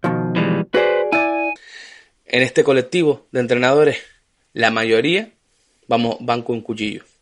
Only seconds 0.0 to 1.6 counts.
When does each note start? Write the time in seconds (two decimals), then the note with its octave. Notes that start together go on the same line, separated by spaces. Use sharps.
0.04 B2 D#3 F3
0.36 E3 G3 G#3
0.74 F#4 G#4 B4 C5 D5
1.12 E4 D5 G#5